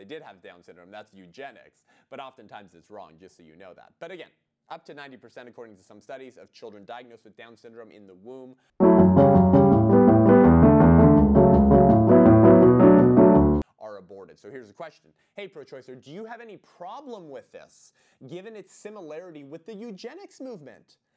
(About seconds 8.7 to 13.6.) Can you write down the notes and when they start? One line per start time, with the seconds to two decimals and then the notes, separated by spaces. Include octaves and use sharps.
8.80 F#3 A3 E4
8.98 F#2
9.16 C#3 G3 C#4
9.34 F#2
9.53 C#3 G3 C#4
9.71 A2
9.89 G3 B3
10.07 A2
10.25 G3 B3
10.44 E2
10.62 D3 A3
10.80 E2
10.98 D3 A3
11.16 C#2
11.35 C#3 F#3 A3
11.52 C#2
11.71 C#3 F#3 A3
11.89 A2
12.07 F#3 B3 E4
12.25 A2
12.43 F#3 B3 E4
12.62 B2
12.79 F#3 A3 D4
12.98 B2
13.17 F#3 A3 D4
13.34 D2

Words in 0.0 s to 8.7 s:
did have Down syndrome. That's eugenics. But oftentimes it's wrong, just so you know that. But again, up to 90%, according to some studies, of children diagnosed with Down syndrome in the womb